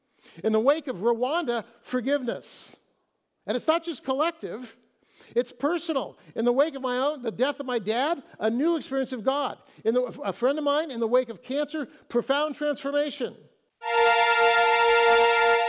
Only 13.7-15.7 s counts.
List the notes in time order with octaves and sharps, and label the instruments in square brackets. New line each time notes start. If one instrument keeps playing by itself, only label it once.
[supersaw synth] A#4 F5 A5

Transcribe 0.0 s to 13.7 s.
In the wake of Rwanda, forgiveness. And it's not just collective, it's personal. In the wake of my own, the death of my dad, a new experience of God. In the, a friend of mine, in the wake of cancer, profound transformation.